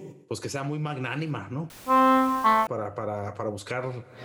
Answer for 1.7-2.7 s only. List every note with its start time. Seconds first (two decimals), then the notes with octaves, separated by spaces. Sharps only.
1.89 C4
2.44 A3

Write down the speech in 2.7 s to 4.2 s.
Para, buscar